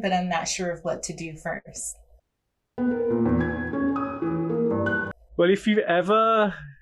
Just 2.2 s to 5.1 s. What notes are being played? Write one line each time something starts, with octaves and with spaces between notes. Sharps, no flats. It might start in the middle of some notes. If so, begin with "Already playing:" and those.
B3
A#4
A#2
E2
G#6
C#4
D#6
E3
A#3
G2
F#6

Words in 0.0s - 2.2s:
but I'm not sure of what to do first?